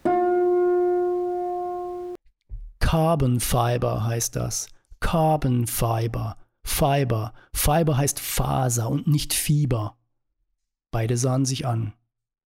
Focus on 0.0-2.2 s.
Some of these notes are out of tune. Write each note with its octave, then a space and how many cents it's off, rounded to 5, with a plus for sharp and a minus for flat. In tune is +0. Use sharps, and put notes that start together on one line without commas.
F4 +35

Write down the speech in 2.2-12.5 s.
Carbon Fiber heißt das. Carbon Fiber. Fiber. Fiber heißt Faser und nicht Fieber. Beide sahen sich an.